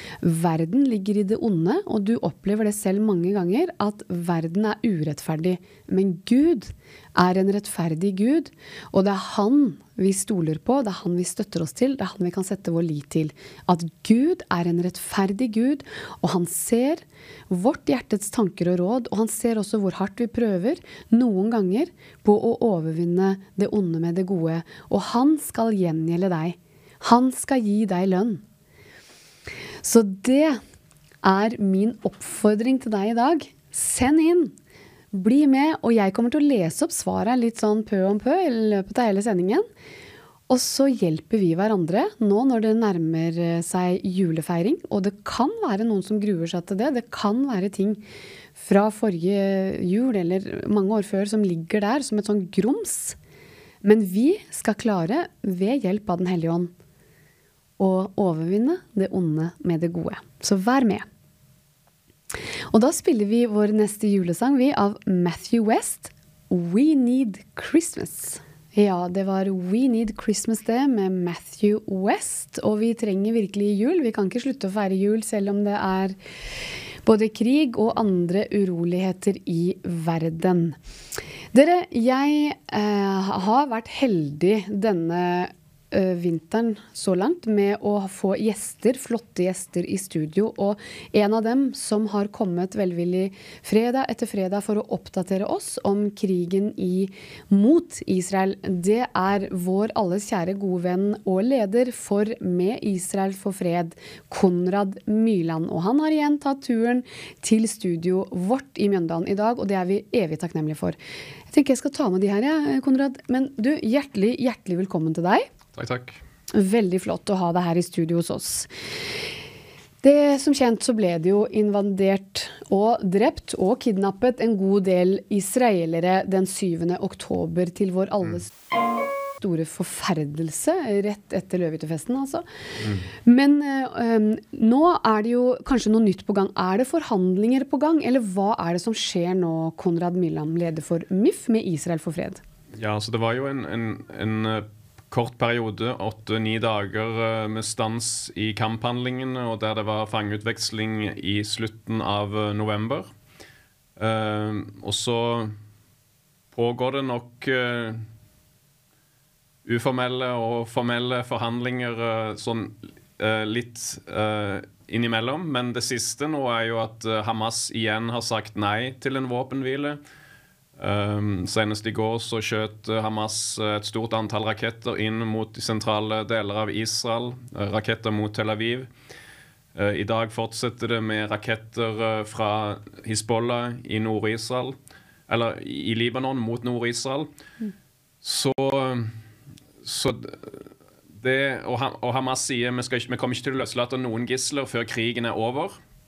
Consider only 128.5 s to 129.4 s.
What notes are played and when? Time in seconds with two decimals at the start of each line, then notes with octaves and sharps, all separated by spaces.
128.72 D3 A#3 F4 C6
128.97 C#5